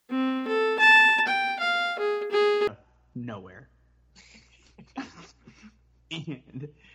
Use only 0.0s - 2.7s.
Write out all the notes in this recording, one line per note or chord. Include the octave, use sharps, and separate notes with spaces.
C4
A4
A5
G5
F5
G#4
G#4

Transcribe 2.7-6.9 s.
of nowhere. and,